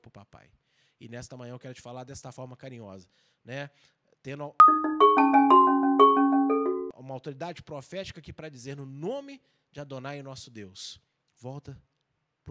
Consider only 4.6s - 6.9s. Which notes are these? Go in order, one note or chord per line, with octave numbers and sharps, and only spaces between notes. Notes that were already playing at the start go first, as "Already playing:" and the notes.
Already playing: D#6
D#4
D#4
G#4 C#6
C#4 A5
C#4 G#5
F#4 C6
C#4
C#4
G#4 C#6
C#4
C#4
A4
F#4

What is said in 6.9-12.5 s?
uma autoridade profética aqui para dizer no nome de Adonai, nosso Deus, volta para